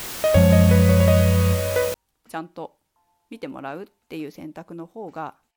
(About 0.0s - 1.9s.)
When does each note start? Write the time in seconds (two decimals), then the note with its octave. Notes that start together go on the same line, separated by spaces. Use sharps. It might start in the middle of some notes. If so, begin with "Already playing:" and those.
0.24 D#5
0.34 F#2 F3 G#3 C#5
0.53 D#5
0.71 B4
0.89 C#5
1.00 C#5
1.08 D#5
1.76 B4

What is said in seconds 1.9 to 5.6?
うちゃんと見てもらうっていう選択の方が